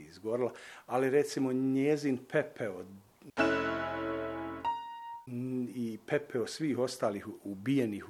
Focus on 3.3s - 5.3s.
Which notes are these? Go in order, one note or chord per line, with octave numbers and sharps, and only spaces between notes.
F1 A3 C#4 E4 F#6 E7
A#5